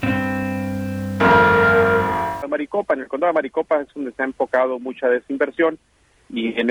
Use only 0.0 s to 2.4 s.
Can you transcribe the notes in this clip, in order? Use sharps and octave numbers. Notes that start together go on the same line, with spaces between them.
G2 C4
G#1 F2 A3 A#4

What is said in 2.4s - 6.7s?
de Maricopa. En el condado de Maricopa es donde se ha enfocado mucha de esa inversión y en